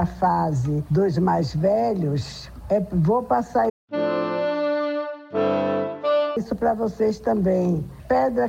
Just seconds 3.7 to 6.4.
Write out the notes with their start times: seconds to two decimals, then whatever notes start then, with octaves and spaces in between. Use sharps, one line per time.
3.91 A2 F3 C4 D4
5.33 G2 D3 A3 C4 E4
6.04 D4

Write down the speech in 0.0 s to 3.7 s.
fase dos mais velhos, é, vou passar